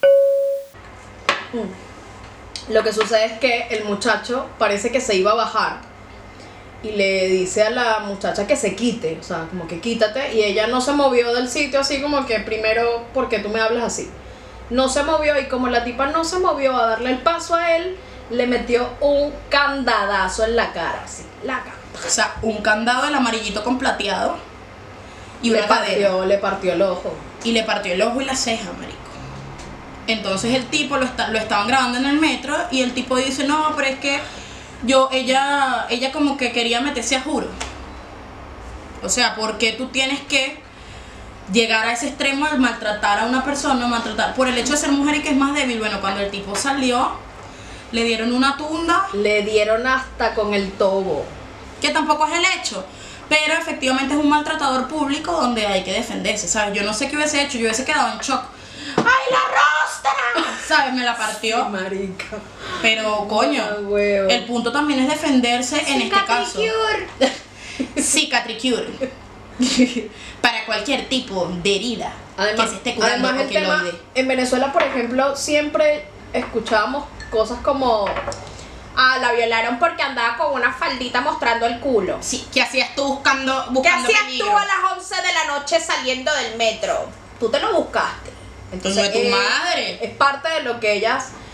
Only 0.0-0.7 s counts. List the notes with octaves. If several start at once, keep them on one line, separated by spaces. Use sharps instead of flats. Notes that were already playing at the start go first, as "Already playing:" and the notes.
C#5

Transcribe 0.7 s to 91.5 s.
Mm. Lo que sucede es que el muchacho parece que se iba a bajar y le dice a la muchacha que se quite, o sea, como que quítate, y ella no se movió del sitio así como que primero, porque tú me hablas así? No se movió y como la tipa no se movió a darle el paso a él, le metió un candadazo en la cara, así, la cara. O sea, un candado del amarillito con plateado. Y le una cadena. partió, le partió el ojo. y le partió el ojo y la ceja, marico. Entonces el tipo lo, está- lo estaban grabando en el metro y el tipo dice, no, pero es que yo, ella, ella como que quería meterse a juro. O sea, porque tú tienes que llegar a ese extremo de maltratar a una persona, maltratar por el hecho de ser mujer y que es más débil. Bueno, cuando el tipo salió, le dieron una tunda, Le dieron hasta con el tobo. que tampoco es el hecho. Pero efectivamente es un maltratador público donde hay que defenderse, ¿sabes? Yo no sé qué hubiese hecho, yo hubiese quedado en shock. ¡Ay, la rostra! ¿Sabes? Me la partió. Marica. Pero, coño, Ah, huevo. el punto también es defenderse en este caso. Cicatricure. Para cualquier tipo de herida Además, que se esté curando además el que tema, en Venezuela, por ejemplo, siempre escuchábamos cosas como ah, la violaron porque andaba con una faldita mostrando el culo. Sí, ¿qué hacías tú buscando, ¿Qué buscando hacías peligro? tú a las 11 de la noche saliendo del metro? Tú te lo buscaste. Entonces, No es tu eh, madre. Es parte de lo que ellas